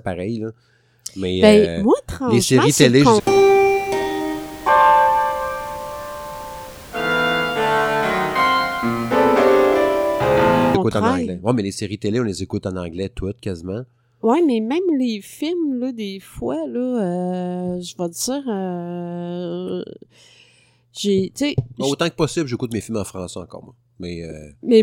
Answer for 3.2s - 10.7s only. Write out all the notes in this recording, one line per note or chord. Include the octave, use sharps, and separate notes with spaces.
G4
D#4
C5 D5 A5 C#6
G#2 E3 A3 B3 F5
D3 A3
D#3 F#3 G#3
C4 F5 F#5 C6
A#2
B3 C4 G#4 A4 B4 D5
D4 G4 C5 C#5 D#5 F5
E4 D5
C#2 G#4 C5
A1 E2 C5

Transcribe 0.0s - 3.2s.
pareil. Là. Mais Ben, euh, moi, les séries télé, le je les